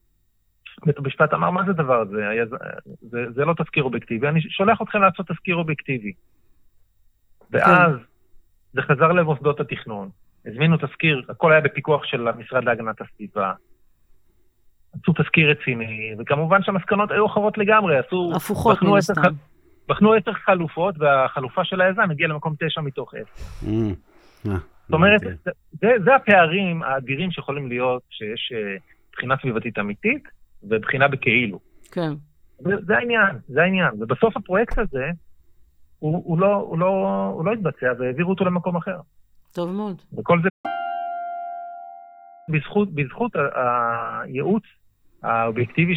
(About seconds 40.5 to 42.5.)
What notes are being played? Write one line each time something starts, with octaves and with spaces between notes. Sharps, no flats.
F5 G5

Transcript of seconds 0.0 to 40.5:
המשפט אמר, מה זה הדבר הזה? היה, זה, זה לא תזכיר אובייקטיבי, אני שולח אתכם לעשות תזכיר אובייקטיבי. ואז זה חזר למוסדות התכנון, הזמינו תזכיר, הכל היה בפיקוח של המשרד להגנת הסביבה. עשו תזכיר רציני, וכמובן שהמסקנות היו אחרות לגמרי, עשו... הפוכות מן הסתם. בחנו עשר חלופות, והחלופה של היזם הגיעה למקום תשע מתוך עשר. זאת אומרת, הבנתי. זה, זה, הפערים האדירים שיכולים להיות כשיש אה, בחינה סביבתית אמיתית ובחינה בכאילו. כן. זה, זה העניין, זה העניין. ובסוף הפרויקט הזה, הוא, הוא, לא, הוא, לא, הוא לא התבצע והעבירו אותו למקום אחר. טוב מאוד. וכל זה